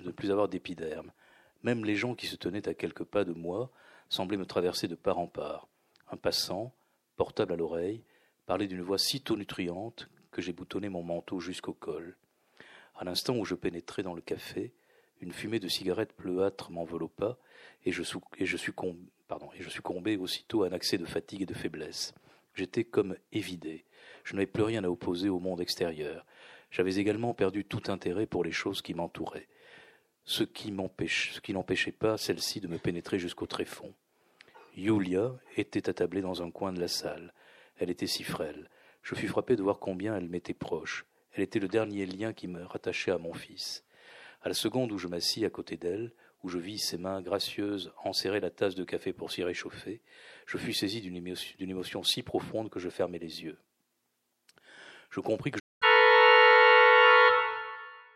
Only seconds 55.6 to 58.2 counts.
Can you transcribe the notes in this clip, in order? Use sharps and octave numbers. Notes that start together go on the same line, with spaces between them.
A4 B4 A#5 C#6 F6